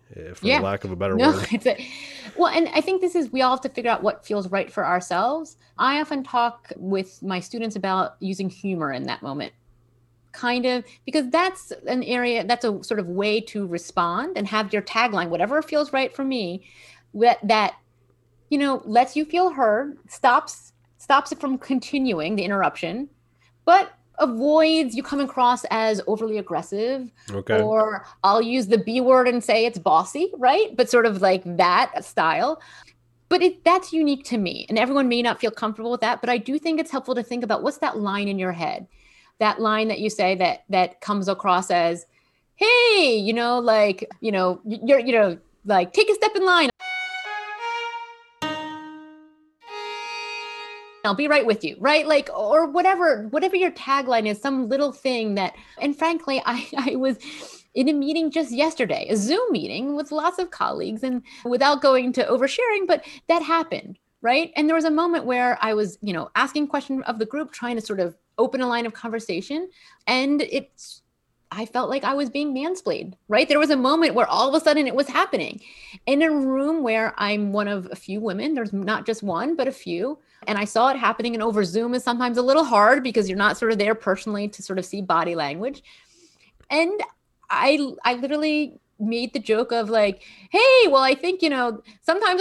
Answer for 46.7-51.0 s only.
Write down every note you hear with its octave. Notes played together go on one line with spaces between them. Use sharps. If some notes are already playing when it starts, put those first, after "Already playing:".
F#5
G#4
A#4
D#4
G#4 A#4